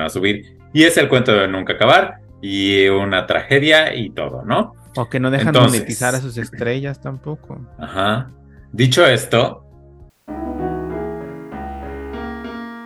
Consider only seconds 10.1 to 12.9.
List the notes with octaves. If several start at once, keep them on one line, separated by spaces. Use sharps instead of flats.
C#2 D#4
E4
B3 D#4
E3 D#4 F#4
A#3 E4 G#4
C#3
C#2
C#3
A#3
A#3